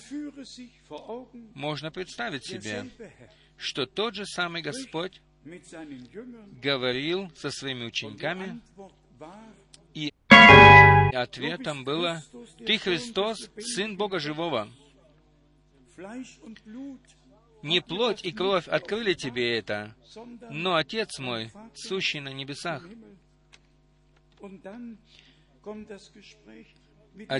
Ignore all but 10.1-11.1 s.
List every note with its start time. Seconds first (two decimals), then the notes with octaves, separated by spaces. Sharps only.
10.31 A3 C#5 F5 B5 C#6
10.49 G1 C#3 G3 G4 G#5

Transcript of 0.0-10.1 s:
Можно представить себе, что тот же самый Господь говорил со своими учениками, и